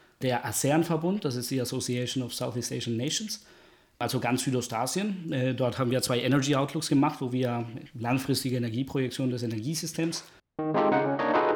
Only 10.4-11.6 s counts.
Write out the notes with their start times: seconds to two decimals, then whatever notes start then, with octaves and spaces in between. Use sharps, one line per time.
10.59 D#3
10.74 G#3 C4 D#4 F4 G4 A4
10.92 C#3 D#4 F#5
11.05 C#4
11.19 A#3 D4 D#4 C#5 D#5
11.34 D#4 F4 F#4 G#4 A4 B4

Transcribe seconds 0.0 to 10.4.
der ASEAN-Verbund, das ist die Association of Southeast Asian Nations, also ganz Südostasien. Äh, dort haben wir zwei Energy Outlooks gemacht, wo wir langfristige Energieprojektion des Energiesystems